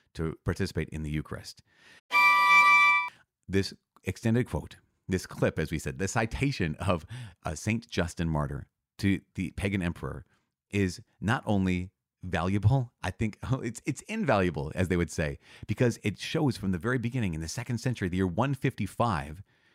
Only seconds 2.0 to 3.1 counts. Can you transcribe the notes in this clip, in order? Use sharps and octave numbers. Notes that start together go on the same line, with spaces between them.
B5 D6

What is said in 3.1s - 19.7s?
This extended quote this clip, as we said, the citation of uh, Saint Justin Martyr to the pagan emperor is not only valuable, I think it's it's invaluable, as they would say, because it shows from the very beginning in the second century, the year 155,